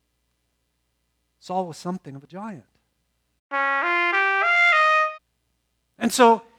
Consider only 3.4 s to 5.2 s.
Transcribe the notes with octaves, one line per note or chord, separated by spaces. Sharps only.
C#4
F4
G4
F5
D#5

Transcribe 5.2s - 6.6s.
And so,